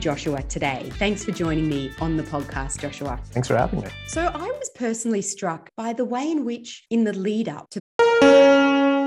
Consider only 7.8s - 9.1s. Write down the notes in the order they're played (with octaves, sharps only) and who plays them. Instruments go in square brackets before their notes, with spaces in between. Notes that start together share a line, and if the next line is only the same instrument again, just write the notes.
[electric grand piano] A#4
C#4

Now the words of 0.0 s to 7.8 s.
Joshua today. Thanks for joining me on the podcast, Joshua. Thanks for having me. So I was personally struck by the way in which, in the lead up to